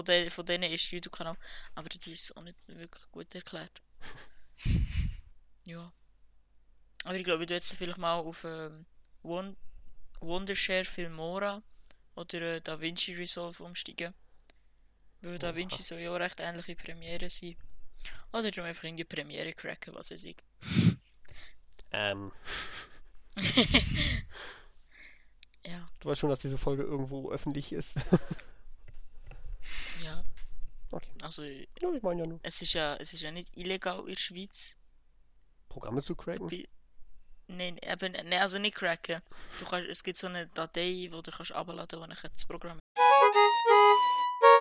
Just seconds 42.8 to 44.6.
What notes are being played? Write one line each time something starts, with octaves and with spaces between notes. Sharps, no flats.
B4 G#5
C#5
G#4 B4
G#4 A#5
A#4
G#4 B5
A#4 C#5